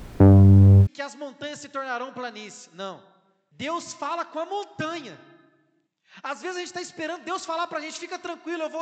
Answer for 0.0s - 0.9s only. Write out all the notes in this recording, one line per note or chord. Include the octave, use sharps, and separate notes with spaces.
G2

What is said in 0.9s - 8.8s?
que as montanhas se tornarão planície. Não. Deus fala com a montanha. Às vezes a gente está esperando Deus falar para a gente: fica tranquilo, eu vou